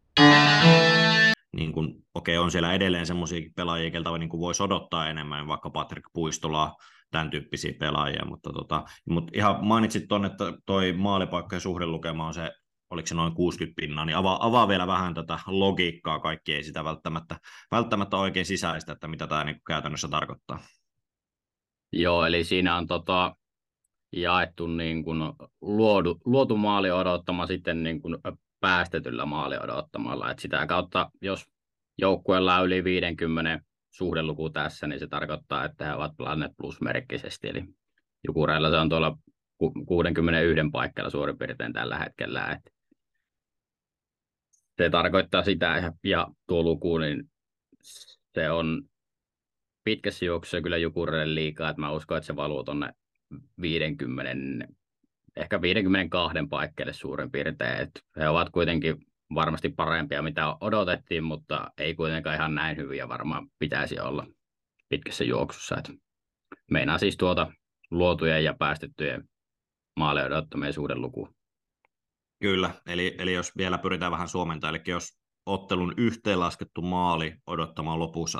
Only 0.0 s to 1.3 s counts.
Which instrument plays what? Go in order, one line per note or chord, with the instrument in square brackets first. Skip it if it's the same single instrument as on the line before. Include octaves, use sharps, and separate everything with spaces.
[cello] D3 [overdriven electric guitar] G#4
[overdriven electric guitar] A3
G#3
[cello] E3 [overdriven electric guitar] A3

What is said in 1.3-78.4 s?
niin kuin, okei, on siellä edelleen semmoisia pelaajia, keltä niin kuin voisi odottaa enemmän, vaikka Patrick Puistola, tämän tyyppisiä pelaajia, mutta, tota, mutta ihan mainitsit tuonne, että toi maalipaikka ja suhdelukema on se oliko se noin 60 pinnaa, niin avaa, avaa vielä vähän tätä logiikkaa, kaikki ei sitä välttämättä, välttämättä oikein sisäistä, että mitä tämä niin käytännössä tarkoittaa. Joo, eli siinä on tota, jaettu niin kuin luodu, luotu maali odottama sitten niin kuin päästetyllä maali odottamalla. Et sitä kautta, jos joukkueella on yli 50 suhdeluku tässä, niin se tarkoittaa, että he ovat pelanneet plusmerkkisesti. Eli Jukureilla se on tuolla 61 paikalla suurin piirtein tällä hetkellä. Et se tarkoittaa sitä, ja tuo luku, niin se on pitkässä juoksussa kyllä Jukureille liikaa, että mä uskon, että se valuu tuonne 50, ehkä 52 paikkeille suurin piirtein. Et he ovat kuitenkin varmasti parempia, mitä odotettiin, mutta ei kuitenkaan ihan näin hyviä varmaan pitäisi olla pitkässä juoksussa. Et meinaa siis tuota luotujen ja päästettyjen maaleja odottamien suhden luku. Kyllä, eli, eli jos vielä pyritään vähän suomentaa, eli jos ottelun yhteenlaskettu maali odottamaan lopussa